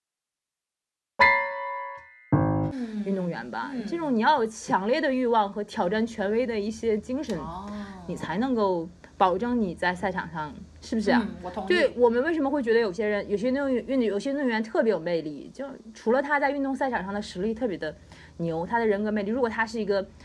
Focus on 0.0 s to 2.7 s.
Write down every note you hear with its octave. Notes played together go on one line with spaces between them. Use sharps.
C#5 A#5 B5 A6 B6 C7
G#1